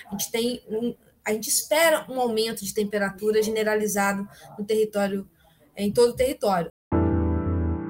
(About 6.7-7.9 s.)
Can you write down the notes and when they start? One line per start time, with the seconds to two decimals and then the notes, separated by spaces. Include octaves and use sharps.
6.92 F2 A2 E3 G3 D4 A4
7.12 F2
7.19 E2
7.46 F2
7.59 E2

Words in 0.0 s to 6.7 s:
A gente tem um, a gente espera um aumento de temperatura generalizado no território, em todo o território.